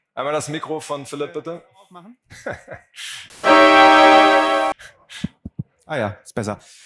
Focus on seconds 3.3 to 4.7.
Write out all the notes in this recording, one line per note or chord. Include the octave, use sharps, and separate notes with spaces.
D#4 G4 C#5 E5 G5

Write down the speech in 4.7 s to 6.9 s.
Ah ja, ist besser.